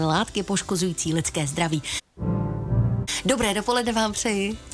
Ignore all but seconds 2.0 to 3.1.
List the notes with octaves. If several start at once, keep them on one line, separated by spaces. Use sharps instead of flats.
A1 D2 D3 F3 G3
F1 A#1 G2 C3 G3